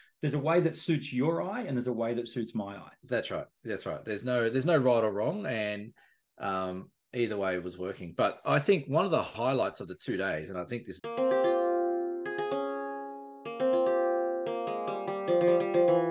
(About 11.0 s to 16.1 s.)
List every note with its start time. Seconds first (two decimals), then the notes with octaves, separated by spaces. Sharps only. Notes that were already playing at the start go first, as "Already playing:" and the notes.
11.04 A#3
11.17 C4
11.31 G4
11.44 F4
12.25 G#4
12.38 G#4
12.51 C#4
13.45 A#3
13.60 C4
13.73 F4
13.86 G4
14.46 A#3
14.67 G#3
14.88 G3
15.07 G3
15.28 F3
15.41 F3
15.47 G3
15.60 G3
15.74 F3
15.88 E3